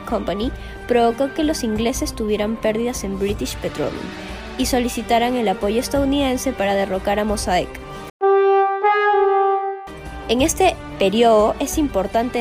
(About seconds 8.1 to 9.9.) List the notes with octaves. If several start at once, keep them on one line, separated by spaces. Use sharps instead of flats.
G4
G#4
G4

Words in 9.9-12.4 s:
En este periodo es importante